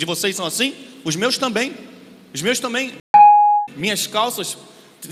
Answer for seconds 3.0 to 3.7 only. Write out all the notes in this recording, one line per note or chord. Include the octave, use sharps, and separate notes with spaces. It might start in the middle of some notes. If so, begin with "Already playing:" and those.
G#5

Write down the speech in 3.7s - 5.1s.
Minhas calças.